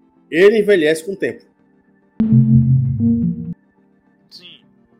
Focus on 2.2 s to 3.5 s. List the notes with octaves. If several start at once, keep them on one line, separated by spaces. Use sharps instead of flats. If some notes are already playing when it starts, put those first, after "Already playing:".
Already playing: A3
C3
E2
G#2
A#3
F3